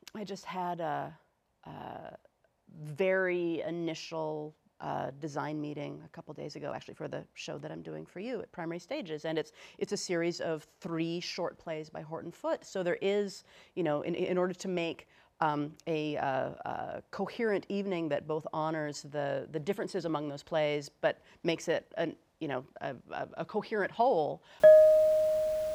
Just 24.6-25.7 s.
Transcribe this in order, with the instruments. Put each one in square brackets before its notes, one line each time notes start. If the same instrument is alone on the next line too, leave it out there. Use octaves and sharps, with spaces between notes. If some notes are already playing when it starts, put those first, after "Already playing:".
[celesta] D#5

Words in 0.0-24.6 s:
I just had a, a very initial uh, design meeting a couple days ago, actually, for the show that I'm doing for you at Primary Stages, and it's it's a series of three short plays by Horton Foote. So there is, you know, in, in order to make um, a, uh, uh, coherent evening that both honors the the differences among those plays, but makes it an you know a, a, a coherent whole.